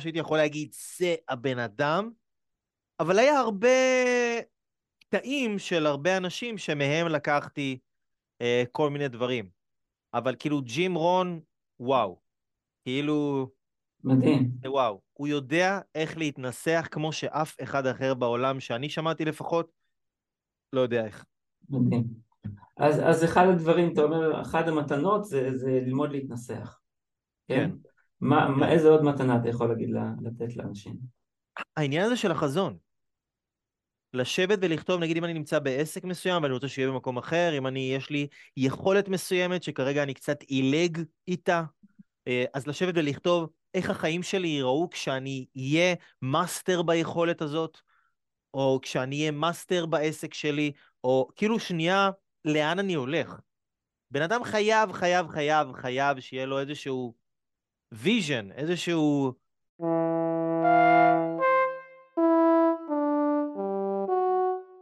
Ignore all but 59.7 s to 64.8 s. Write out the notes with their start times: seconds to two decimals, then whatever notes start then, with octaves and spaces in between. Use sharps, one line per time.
59.82 E3
60.64 F5
61.40 C5
62.18 E4
62.89 D4
63.57 G3
64.09 F#4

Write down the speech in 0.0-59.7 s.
הייתי יכול להגיד, זה הבן אדם, אבל היה הרבה קטעים של הרבה אנשים שמהם לקחתי uh, כל מיני דברים. אבל כאילו ג'ים רון, וואו. כאילו... מדהים. וואו. הוא יודע איך להתנסח כמו שאף אחד אחר בעולם, שאני שמעתי לפחות, לא יודע איך. מדהים. אז, אז אחד הדברים, אתה אומר, אחת המתנות זה, זה ללמוד להתנסח. כן. כן. מה, כן. מה, איזה עוד מתנה אתה יכול להגיד, לתת לאנשים? העניין הזה של החזון. לשבת ולכתוב, נגיד אם אני נמצא בעסק מסוים ואני רוצה שיהיה במקום אחר, אם אני, יש לי יכולת מסוימת שכרגע אני קצת עילג איתה, אה, אז לשבת ולכתוב איך החיים שלי ייראו כשאני אהיה master ביכולת הזאת, או כשאני אהיה master בעסק שלי, או כאילו שנייה, לאן אני הולך. בן אדם חייב, חייב, חייב, חייב שיהיה לו איזשהו vision, איזשהו